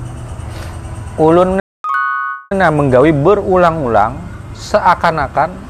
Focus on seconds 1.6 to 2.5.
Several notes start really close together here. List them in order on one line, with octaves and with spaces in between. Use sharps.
D#6 C#6 F#6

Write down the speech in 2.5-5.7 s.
ini menggawi berulang-ulang seakan-akan